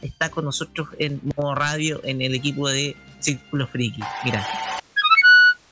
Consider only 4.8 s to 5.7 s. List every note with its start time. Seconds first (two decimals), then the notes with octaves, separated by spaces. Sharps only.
4.97 G#6
5.03 D#6
5.10 E6
5.16 C#7
5.23 F#6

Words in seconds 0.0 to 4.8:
está con nosotros en modo radio en el equipo de Círculo Friki. Mira,